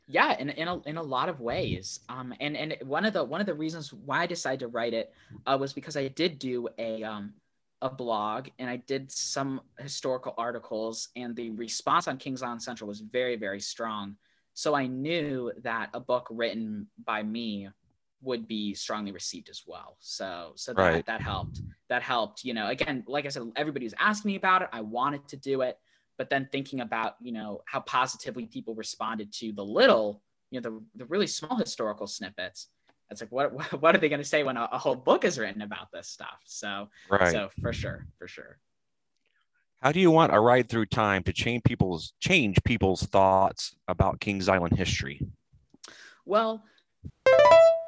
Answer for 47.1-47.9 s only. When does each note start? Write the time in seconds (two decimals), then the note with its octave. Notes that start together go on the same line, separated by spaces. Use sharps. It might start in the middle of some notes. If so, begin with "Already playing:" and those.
47.26 C5
47.33 E5
47.39 D5
47.45 B5
47.51 E5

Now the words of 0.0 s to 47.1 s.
Yeah, in in a, in a lot of ways. Um, and and one of the one of the reasons why I decided to write it uh, was because I did do a um a blog and I did some historical articles, and the response on Kings Island Central was very, very strong. So I knew that a book written by me would be strongly received as well. So so that right. that helped. That helped. You know, again, like I said, everybody was asking me about it. I wanted to do it, but then thinking about you know how positively people responded to the little, you know, the the really small historical snippets it's like what what are they going to say when a, a, whole book is written about this stuff so right. so for sure for sure how do you want a ride through time to change people's change people's thoughts about kings island history well